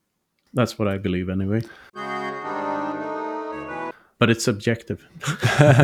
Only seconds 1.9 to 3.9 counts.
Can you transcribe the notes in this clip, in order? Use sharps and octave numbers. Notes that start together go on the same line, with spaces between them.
C#3 G#3 F#4 G#4 G6
G#2 D#3 G3 D4 D#4
A3 D#4
D2 C#5
B2 E3 B4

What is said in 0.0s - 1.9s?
That's what i believe anyway